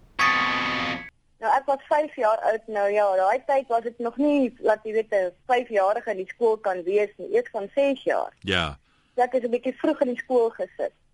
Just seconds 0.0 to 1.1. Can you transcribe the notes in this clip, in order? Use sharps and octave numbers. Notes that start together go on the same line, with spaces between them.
F2 B2 C#6 D#6 G#6 A6 B6 C#7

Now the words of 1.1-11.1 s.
Nou ek was 5 jaar oud nou. Ja, daai tyd was dit nog nie laat jy weet 'n 5-jarige in die skool kan wees nie. Ek van 6 jaar. Ja. Ek is 'n bietjie vroeg in die skool gesit.